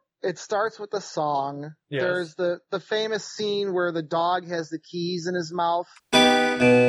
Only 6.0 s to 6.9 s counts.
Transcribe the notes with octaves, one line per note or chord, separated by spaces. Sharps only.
B3 D#4 G4 B4
B2